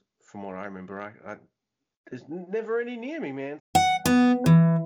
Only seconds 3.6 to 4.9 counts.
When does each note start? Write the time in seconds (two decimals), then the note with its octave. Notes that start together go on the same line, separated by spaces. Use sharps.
3.75 F#5
4.05 B3
4.46 E3